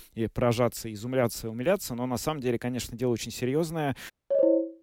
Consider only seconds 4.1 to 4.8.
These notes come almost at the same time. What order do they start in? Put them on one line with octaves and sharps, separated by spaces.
C#5 D#5 C5 E4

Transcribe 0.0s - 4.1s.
и поражаться, изумляться, умиляться, но на самом деле, конечно, дело очень серьезное.